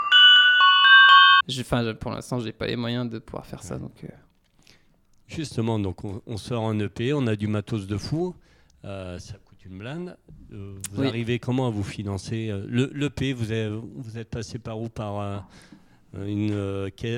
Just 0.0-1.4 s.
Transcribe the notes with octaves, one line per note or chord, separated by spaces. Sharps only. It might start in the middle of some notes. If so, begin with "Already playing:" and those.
Already playing: D6
F#6 F#7
F#6
C#6
G6
C#6 G7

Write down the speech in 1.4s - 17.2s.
Je- enfin pour l'instant j'ai pas les moyens de pouvoir faire ça donc euh, Justement, donc on, on sort un EP, on a du matos de fou, euh, ça coûte une blinde. Euh, vous Oui. arrivez comment à vous financer euh, le L'EP, vous, êtes- vous êtes passé par où Par une, euh,